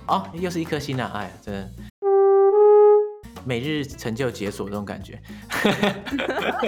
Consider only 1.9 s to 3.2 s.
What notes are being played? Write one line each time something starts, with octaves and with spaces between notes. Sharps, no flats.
G4
G#4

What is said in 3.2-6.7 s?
每日成就解锁这种感觉。